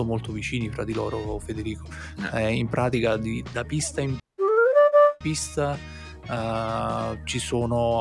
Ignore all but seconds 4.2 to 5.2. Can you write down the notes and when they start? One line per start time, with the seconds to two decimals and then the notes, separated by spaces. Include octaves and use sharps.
4.39 G4
4.48 A4
4.57 A#4
4.65 C5
4.74 D5
4.92 D5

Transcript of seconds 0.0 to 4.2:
molto vicini fra di loro, Federico. Eh, eh in pratica di, da pista in